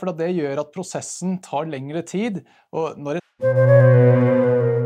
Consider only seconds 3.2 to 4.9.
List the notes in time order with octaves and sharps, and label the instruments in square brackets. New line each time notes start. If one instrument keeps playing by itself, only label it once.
[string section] B2 [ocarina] C5
[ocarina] C5
C#5
C5
B4
C5
B4
C5
B4
A#4